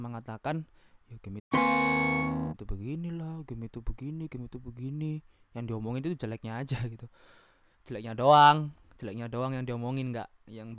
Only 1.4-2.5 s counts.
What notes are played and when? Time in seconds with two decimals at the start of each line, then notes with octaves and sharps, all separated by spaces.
1.53 D#2 A#3 C4 B4 G#5 C6 C#6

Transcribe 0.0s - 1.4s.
mengatakan ya game